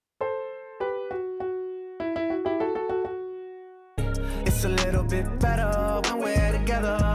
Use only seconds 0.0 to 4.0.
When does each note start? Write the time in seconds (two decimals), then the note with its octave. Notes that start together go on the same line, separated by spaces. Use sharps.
0.21 A4 C5
0.80 G4 B4
1.11 F#4
1.40 F#4
2.00 E4
2.16 E4
2.30 F#4
2.45 E4 G4
2.60 F#4 A4
2.75 F#4 A4
2.89 F#4 A4
3.05 F#4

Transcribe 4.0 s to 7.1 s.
it's a little bit better when we're together.